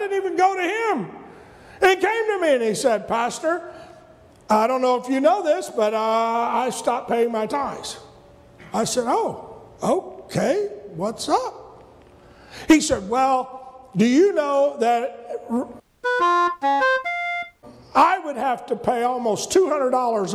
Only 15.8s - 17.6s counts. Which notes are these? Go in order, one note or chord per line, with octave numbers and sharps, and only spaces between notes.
B4
F4
C#4
C5
F5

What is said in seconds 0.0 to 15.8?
didn't even go to him. And he came to me and he said, Pastor, I don't know if you know this, but uh, I stopped paying my tithes. I said, Oh, okay, what's up? He said, Well, do you know that